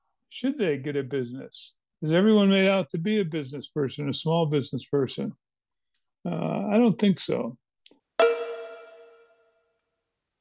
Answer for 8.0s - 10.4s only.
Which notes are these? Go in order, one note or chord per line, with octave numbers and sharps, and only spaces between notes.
A#4 E5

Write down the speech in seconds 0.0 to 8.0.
should they get a business? Is everyone made out to be a business person, a small business person? Uh, I don't think so.